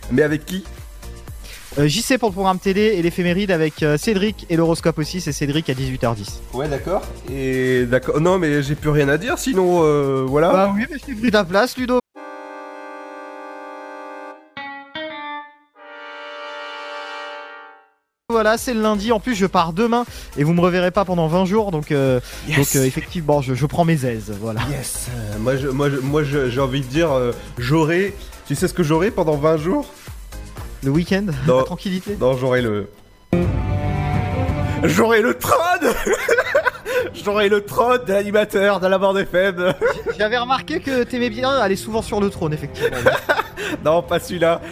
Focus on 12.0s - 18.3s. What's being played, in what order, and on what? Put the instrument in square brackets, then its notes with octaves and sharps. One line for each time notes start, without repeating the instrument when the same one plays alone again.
[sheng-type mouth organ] D4 D#4 G4 C5 G#5
[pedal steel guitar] C#4
D#4
D4
[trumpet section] C#4 D4 G4 A4 A#4 D5